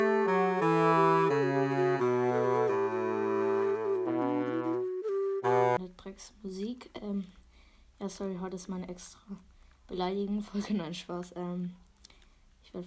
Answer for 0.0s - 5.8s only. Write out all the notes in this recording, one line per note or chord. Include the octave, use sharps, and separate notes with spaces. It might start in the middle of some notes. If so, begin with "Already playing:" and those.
Already playing: A3 G4
F#3
G4
E3 A4
G4
C#3 A4
F#4
G4
G4
F#4
B2 F#4
A4
G4
A4
A2 G4
F#4
G4
A4
G4
F#4
B2 E4
C#4
D4
D4
E4
E4
F#4
A4
G4
B2 G4